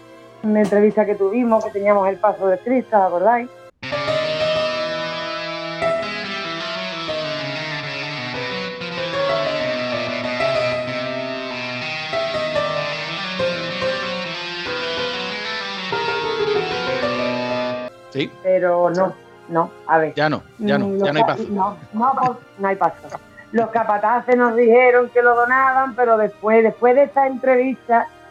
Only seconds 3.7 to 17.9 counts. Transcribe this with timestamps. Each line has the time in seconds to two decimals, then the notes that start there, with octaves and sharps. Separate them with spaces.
3.83 C3
3.92 C#3 D5
4.08 D3 D#5
4.24 D#3
4.40 E3 D#5
4.56 D#5
5.82 E5
6.03 G#3
6.24 G3
6.45 E3
6.60 F3
6.77 F#3
6.92 E3
7.08 D#3 D#5
7.24 D3
7.40 C#3
7.55 D#3
7.71 D3
7.83 D3
7.86 C#3
8.03 D3
8.18 B2
8.34 C3 B4
8.50 F#3
8.81 F3
8.91 F3
8.97 E3 C5
9.13 C#5
9.19 D#3
9.29 E5
9.39 D3
9.45 D#5
9.60 C3 D#5
9.76 B2
9.92 A#2 D5
10.08 B2
10.24 B2 D#5
10.40 C#3 E5
10.51 C3
10.55 B2 D#5
10.72 D#5
10.87 C3
11.50 B2
11.81 D#3
12.13 E5
12.34 D#5
12.55 D5
12.77 D3
12.92 D#3
13.08 E3
13.17 G3
13.24 F#3
13.39 F3 C5
13.55 E3
13.70 F#3
13.81 C5
13.87 G3
14.03 F#3
14.25 E3
14.34 F3
14.66 D#3 B4
14.81 E3
14.97 F3 B4
15.13 F#3
15.29 G#3
15.45 A3
15.61 G3
15.76 F#3
15.92 D#3 A#4
16.08 A#4
16.24 A4
16.39 G#4
16.47 D#3
16.55 E3 F#4
16.71 F3 B4
16.87 C3 C5
17.02 B2 D5
17.19 D#5
17.50 D#5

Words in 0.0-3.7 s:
entrevista que tuvimos que teníamos el paso de Cristo, ¿os acordáis?